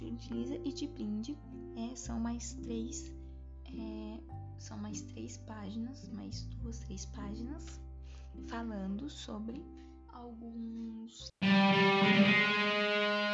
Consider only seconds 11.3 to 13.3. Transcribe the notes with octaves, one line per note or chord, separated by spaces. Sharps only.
G3
G3
G#3
G3
G#3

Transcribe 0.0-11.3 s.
utiliza e de brinde. É, são mais três, é, são mais três páginas, mais duas, três páginas falando sobre alguns